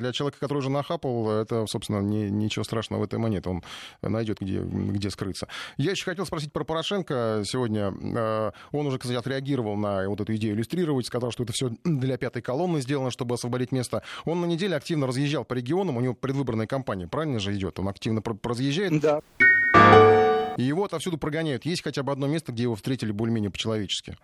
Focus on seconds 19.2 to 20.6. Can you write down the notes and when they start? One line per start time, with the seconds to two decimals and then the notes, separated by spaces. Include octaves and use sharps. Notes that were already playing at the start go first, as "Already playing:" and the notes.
19.40 F#6 A#6 C#7
19.74 G#2 F3 A#3 D6
19.92 A4 F#5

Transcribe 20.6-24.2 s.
и его отовсюду прогоняют. Есть хотя бы одно место, где его встретили более-менее по-человечески?